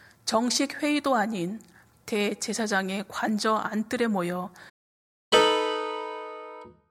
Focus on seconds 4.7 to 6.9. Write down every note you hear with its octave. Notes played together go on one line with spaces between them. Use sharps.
D#4 A4 B4 B5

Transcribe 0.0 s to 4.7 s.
정식 회의도 아닌 대제사장의 관저 안뜰에 모여